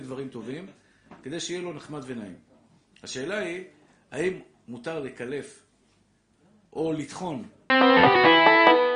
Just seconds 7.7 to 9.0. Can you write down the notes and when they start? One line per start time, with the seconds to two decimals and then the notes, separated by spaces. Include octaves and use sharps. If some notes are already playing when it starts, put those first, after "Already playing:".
Already playing: C4
7.81 B3
7.97 A4
8.03 B3 G4
8.15 F#4
8.25 E3 E4
8.46 A4
8.67 B3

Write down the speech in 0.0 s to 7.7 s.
דברים טובים, כדי שיהיה לו נחמד ונעים. השאלה היא, האם מותר לקלף או לטחון,